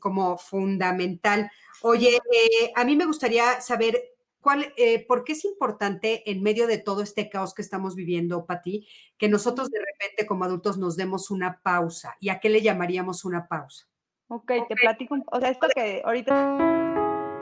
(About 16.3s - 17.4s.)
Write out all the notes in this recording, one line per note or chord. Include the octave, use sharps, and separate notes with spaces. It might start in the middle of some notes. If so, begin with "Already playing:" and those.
Already playing: C#4
E4
G#4